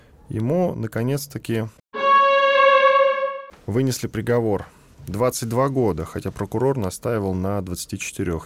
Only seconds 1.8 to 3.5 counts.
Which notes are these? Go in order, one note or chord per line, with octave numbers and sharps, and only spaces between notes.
C#5